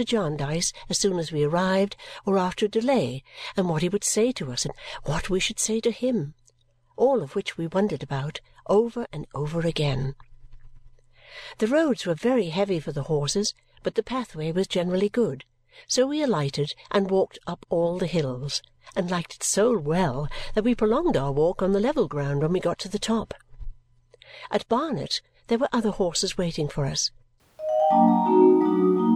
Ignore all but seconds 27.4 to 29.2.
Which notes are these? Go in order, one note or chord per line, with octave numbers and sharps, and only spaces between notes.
D#5
F#5
G5
F#3 A#3 D4 A5
A#5
A3 C4 D#4 F#4
F#3 A3 D4 F#4 D#6
F#3 A#3 D#4